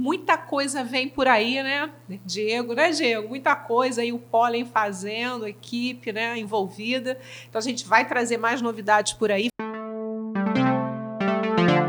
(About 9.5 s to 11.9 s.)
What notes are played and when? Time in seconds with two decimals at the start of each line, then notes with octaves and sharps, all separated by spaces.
9.59 A3
9.74 A3
10.35 G3
10.46 A3
10.55 C3 C4
10.66 A3
11.20 G3
11.28 A3
11.43 A3
11.57 F3 F4
11.68 D3 D4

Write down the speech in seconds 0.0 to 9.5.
Muita coisa vem por aí, né? Diego, né, Diego? Muita coisa aí, o Pólen fazendo, a equipe né, envolvida. Então a gente vai trazer mais novidades por aí.